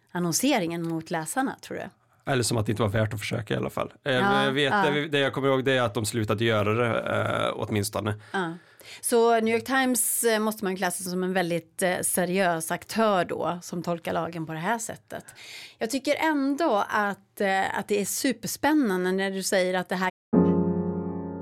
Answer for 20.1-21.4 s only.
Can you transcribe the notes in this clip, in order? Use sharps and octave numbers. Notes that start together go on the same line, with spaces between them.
F#2 F3 G#3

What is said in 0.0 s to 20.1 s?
annonseringen mot läsarna, tror du? Eller som att det inte var värt att försöka i alla fall. Eh, ja, jag vet, ja. det, jag kommer ihåg det är att de slutade göra det eh, åtminstone. Ja. Så New York Times eh, måste man klassa som en väldigt eh, seriös aktör då som tolkar lagen på det här sättet. Jag tycker ändå att, eh, att det är superspännande när du säger att det här